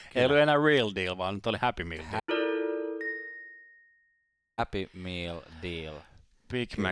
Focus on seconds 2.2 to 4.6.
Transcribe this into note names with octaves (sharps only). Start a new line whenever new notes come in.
E4 F4 A4 A#4 D5
A#6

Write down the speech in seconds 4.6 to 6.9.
Happy Meal Deal. Big Kyllä.